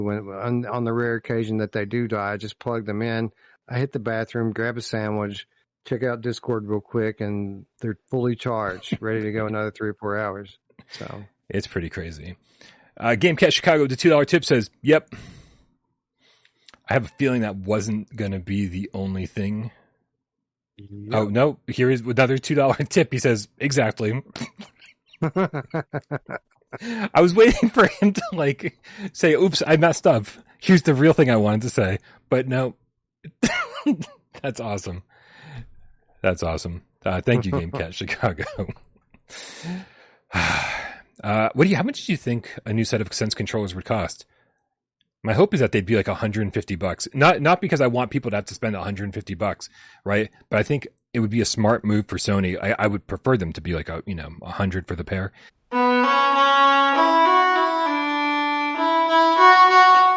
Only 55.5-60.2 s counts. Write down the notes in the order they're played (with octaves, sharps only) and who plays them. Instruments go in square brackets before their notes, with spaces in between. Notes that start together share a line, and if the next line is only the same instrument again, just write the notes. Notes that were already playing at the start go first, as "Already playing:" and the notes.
[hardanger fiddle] B3
C#4
C#4
E4
F#4
E4
D4
E4
E4
F#4
F#4